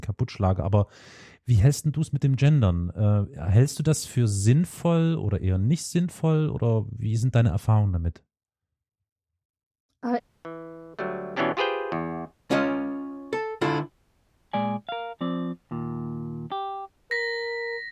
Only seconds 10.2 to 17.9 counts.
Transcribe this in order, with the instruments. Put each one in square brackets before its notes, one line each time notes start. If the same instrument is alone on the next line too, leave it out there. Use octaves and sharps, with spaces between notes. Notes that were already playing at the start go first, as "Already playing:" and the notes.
[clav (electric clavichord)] E3
D2 F#3 G3 A3
B2 E3 B3 C#4 D4 G4
F4 G4 G#4 B4 C5 G5
E2
[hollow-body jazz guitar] C#4 F4 C#5 D#5
A4
D3 E4 F4 A4
[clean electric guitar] A#2 G#3 D5 G#5
A#4 F5
F3 C4 D5
D#2 A#2
G4
[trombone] A#4 [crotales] A#6 B6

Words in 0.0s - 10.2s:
kaputt schlage, aber wie hältst du es mit dem Gendern? Äh, hältst du das für sinnvoll oder eher nicht sinnvoll oder wie sind deine Erfahrungen damit? Äh,